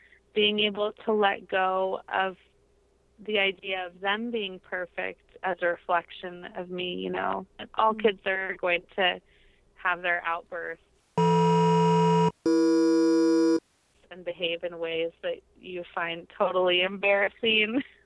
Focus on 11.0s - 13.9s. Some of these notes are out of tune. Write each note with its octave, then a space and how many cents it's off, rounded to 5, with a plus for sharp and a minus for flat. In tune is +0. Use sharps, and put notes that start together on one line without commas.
E3 +30 A4 +0 B5 -45
E4 +0 A#4 +45